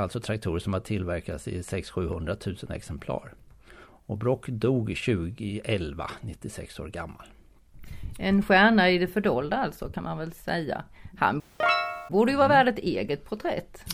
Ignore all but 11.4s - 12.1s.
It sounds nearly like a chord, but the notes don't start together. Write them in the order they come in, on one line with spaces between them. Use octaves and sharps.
D#5 F5 C#6 E6